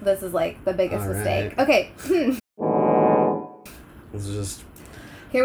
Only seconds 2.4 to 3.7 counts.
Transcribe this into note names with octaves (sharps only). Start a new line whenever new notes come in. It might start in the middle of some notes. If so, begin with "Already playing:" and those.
A1 D#2 B2 D3 F#3 G#3